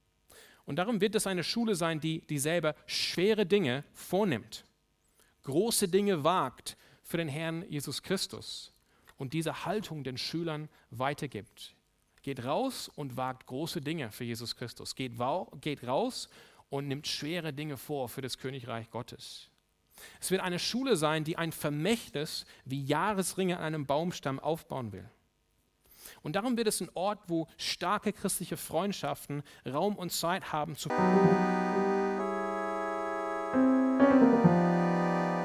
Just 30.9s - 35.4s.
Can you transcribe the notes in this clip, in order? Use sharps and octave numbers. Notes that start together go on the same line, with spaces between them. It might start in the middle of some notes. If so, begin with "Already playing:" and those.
Already playing: B3 D#4 G4 B4
F#3
G3
F3
F#3
G3
E4 G#4 C#5
C4
B3 C#4 D#4 G4 B4 D5
C4
A#3
A#3
F3